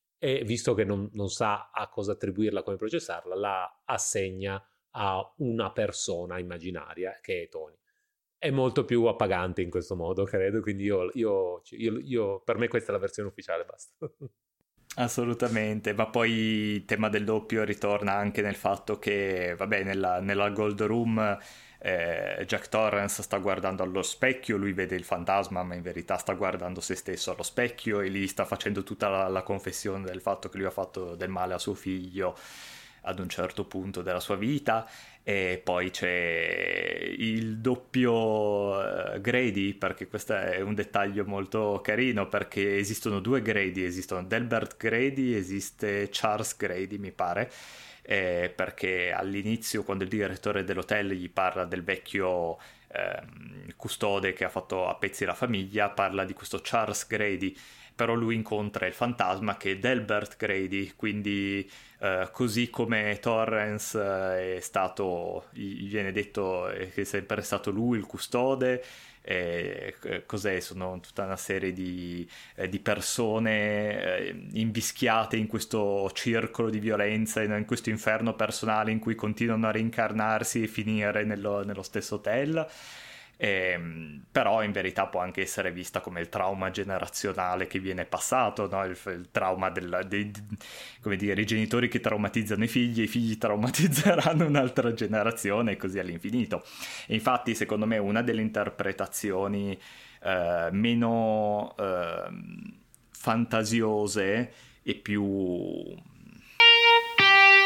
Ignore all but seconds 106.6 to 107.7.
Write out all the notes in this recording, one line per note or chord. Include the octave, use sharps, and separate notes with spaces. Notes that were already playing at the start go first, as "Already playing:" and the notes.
Already playing: A#4
G4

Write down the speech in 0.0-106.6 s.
e visto che non, non, sa a cosa attribuirla, come processarla, la assegna a una persona immaginaria che è Tony. È molto più appagante in questo modo, credo, quindi io, io, io, io per me questa è la versione ufficiale, basta. Assolutamente, ma poi il tema del doppio ritorna anche nel fatto che, vabbè, nella, nella Gold Room eh, Jack Torrance sta guardando allo specchio, lui vede il fantasma, ma in verità sta guardando se stesso allo specchio e lì sta facendo tutta la, la confessione del fatto che lui ha fatto del male a suo figlio ad un certo punto della sua vita. E poi c'è il doppio uh, Grady perché questo è un dettaglio molto carino perché esistono due Grady esistono Delbert Grady esiste Charles Grady mi pare eh, perché all'inizio quando il direttore dell'hotel gli parla del vecchio eh, custode che ha fatto a pezzi la famiglia, parla di questo Charles Grady, però lui incontra il fantasma che è Delbert Grady, quindi eh, così come Torrance eh, è stato, gli viene detto che è sempre stato lui il custode, eh, cos'è? Sono tutta una serie di, eh, di persone eh, invischiate in questo circolo di violenza, in, in, questo inferno personale in cui continuano a reincarnarsi e finire nello, nello stesso hotel. Eh, però in verità può anche essere vista come il trauma generazionale che viene passato, no? il, il, trauma del, dei, dire, i genitori che traumatizzano i figli, i figli traumatizzeranno un'altra generazione e così all'infinito. E infatti secondo me una delle interpretazioni eh, meno eh, fantasiose e più,